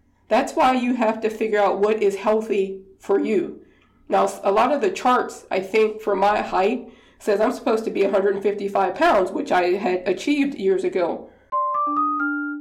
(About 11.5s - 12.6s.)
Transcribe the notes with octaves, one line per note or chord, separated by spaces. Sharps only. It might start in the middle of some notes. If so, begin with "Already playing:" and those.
D5 C6
D6
D4
D#6
D4 F6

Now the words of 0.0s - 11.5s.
That's why you have to figure out what is healthy for you. Now, a lot of the charts, I think, for my height, says I'm supposed to be 155 pounds, which I had achieved years ago.